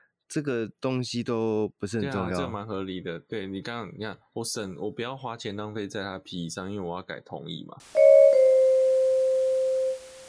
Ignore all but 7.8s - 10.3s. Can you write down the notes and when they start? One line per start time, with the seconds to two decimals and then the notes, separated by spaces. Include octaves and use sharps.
7.95 C#5 D#5
8.33 C5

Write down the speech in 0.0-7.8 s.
这个东西都不是很重要，这蛮合理的。对你刚刚，你看我省，我不要花钱浪费在它皮上，因为我要改同意嘛。